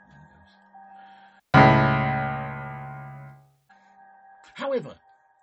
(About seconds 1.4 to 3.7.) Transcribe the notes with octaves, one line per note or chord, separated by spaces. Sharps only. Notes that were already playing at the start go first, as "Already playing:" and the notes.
C#2 A2